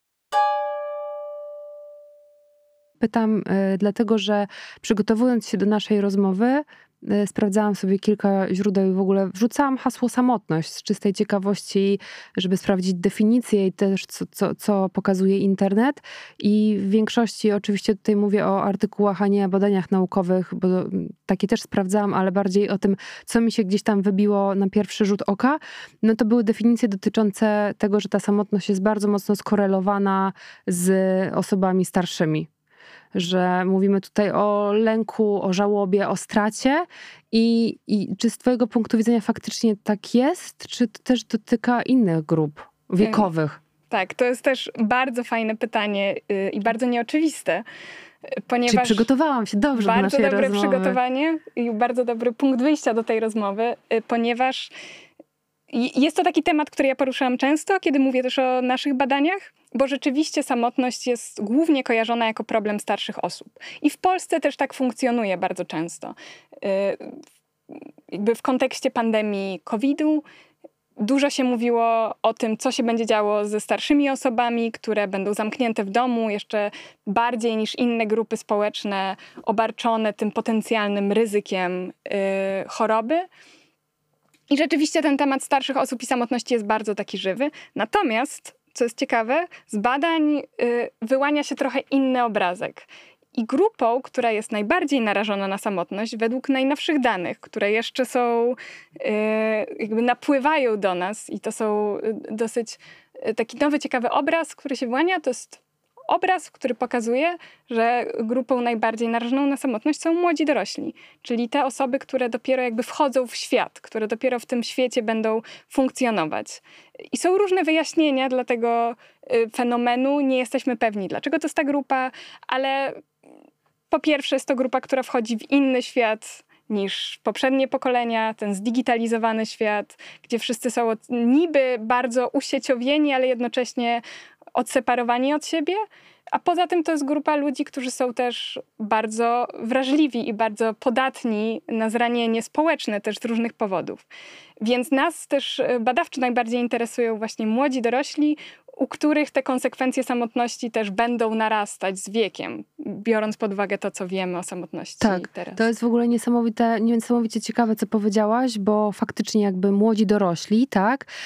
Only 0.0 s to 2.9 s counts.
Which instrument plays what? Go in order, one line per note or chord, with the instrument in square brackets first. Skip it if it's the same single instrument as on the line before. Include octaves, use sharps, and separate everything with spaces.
[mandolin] D5 G#5